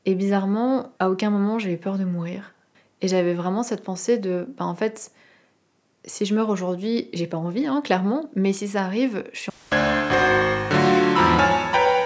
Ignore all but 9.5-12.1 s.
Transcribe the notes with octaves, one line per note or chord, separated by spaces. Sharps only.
D2 D4 C5 G#6
G#1 F#4 C5
D3 F#3 A3 F4 F#4
E2 G#2 F3 A#5 B5 E6
C#5 G#5 A5 F6 A6
B4 C#5 G5 A#5 B5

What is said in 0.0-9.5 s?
Et bizarrement, à aucun moment j'ai eu peur de mourir. Et j'avais vraiment cette pensée de, bah en fait, si je meurs aujourd'hui, j'ai pas envie, hein, clairement, mais si ça arrive, je suis